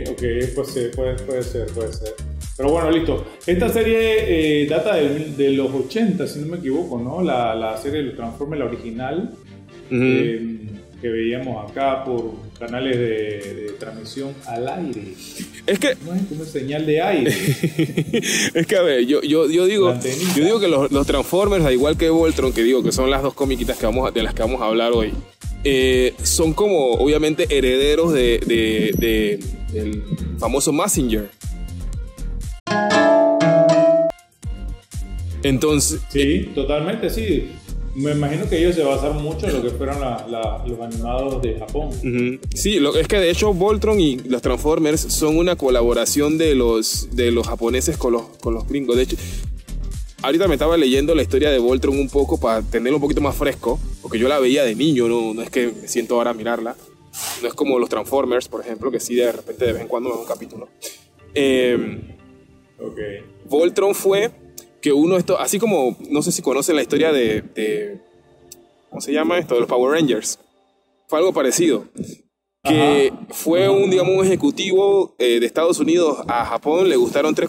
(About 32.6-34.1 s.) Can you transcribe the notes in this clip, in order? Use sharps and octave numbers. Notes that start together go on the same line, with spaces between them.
G#3 F4
D4 E4 F4 G#4 A4
D#3 E3
E4 D#5